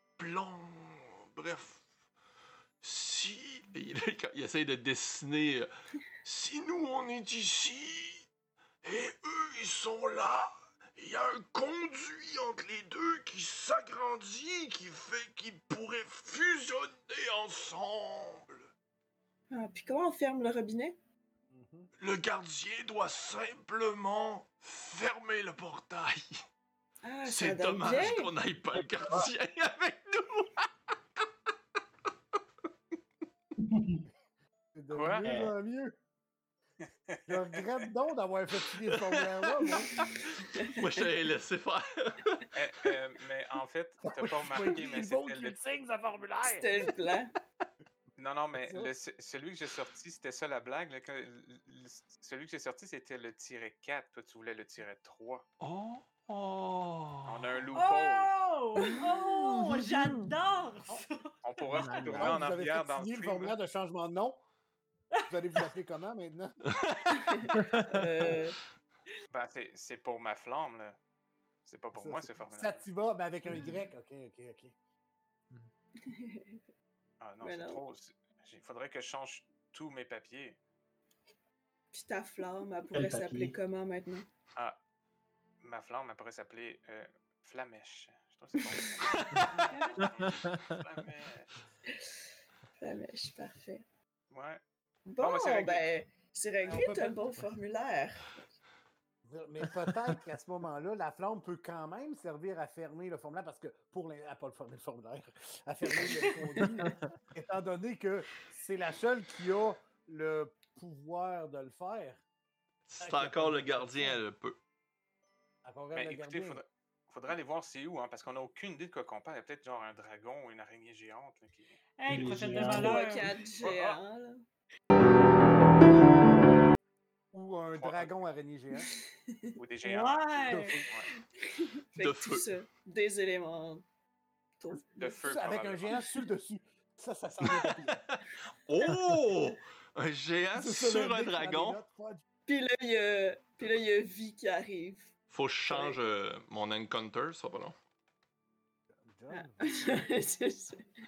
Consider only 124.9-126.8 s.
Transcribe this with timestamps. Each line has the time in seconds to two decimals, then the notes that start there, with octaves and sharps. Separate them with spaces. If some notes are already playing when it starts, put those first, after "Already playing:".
Already playing: E1 E2 G3 G4
125.00 B2
125.20 E1
125.40 E1
125.60 E2
125.81 D2 E4
126.01 D3
126.22 A3
126.42 D2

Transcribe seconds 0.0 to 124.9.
plan. Bref, si il, il essaie de dessiner euh, si nous on est ici et eux ils sont là, il y a un conduit entre les deux qui s'agrandit, qui fait qu'ils pourraient fusionner ensemble. Ah, puis comment on ferme le robinet? Le gardien doit simplement fermer le portail. Ah, ça C'est dommage qu'on n'aille pas le gardien avec nous. C'est de Quoi? mieux en mieux. Je regrette donc d'avoir fait signer ce formulaire-là. moi. Moi, je t'avais laissé faire. Euh, euh, mais en fait, t'as pas remarqué, mais c'était le... C'était le plan. Non, non, mais le- celui que j'ai sorti, c'était ça la blague. là, que- le- le- celui que j'ai sorti, c'était le tiret 4. Toi, tu voulais le tiret 3. Oh, oh. On a un loophole. Oh! Oh! J'adore ça! On pourra Ah, retourner en arrière dans le le formulaire de changement de nom. Vous allez vous appeler comment maintenant? Euh, Ben, c'est- c'est pour ma flamme, là. C'est pas pour Ça, moi, c'est- ce formulaire. Sativa, mais avec un Y. Ok, ok, ok. Ah non, c'est trop. Il faudrait que je change tous mes papiers. Puis ta flamme, elle pourrait s'appeler comment maintenant? Ah, ma flamme, elle pourrait s'appeler euh, Flamèche. Je trouve que c'est bon. Flamèche. Flamèche, parfait. Ouais. Bon, ben, c'est réglé. ben, c'est réglé, On peut t'as le bon formulaire. Mais peut-être qu'à ce moment-là, la flamme peut quand même servir à fermer le formulaire, parce que pour les. à pas le fermer le formulaire, à fermer le conduit, étant donné que c'est la seule qui a le pouvoir de le faire. C'est encore le gardien, elle peut. Part Mais le écoutez, gardien. il faudrait, faudrait aller voir c'est où, hein, parce qu'on n'a aucune idée de quoi qu'on parle. Il y a peut-être genre un dragon ou une araignée géante. Là, qui... Hey, Les prophète de malheur. là.